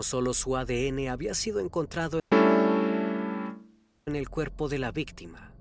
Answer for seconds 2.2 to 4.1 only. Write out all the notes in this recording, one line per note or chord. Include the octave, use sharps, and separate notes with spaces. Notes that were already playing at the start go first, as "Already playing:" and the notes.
G3 A3 C#4 D4 E4 A4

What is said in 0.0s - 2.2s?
solo su ADN había sido encontrado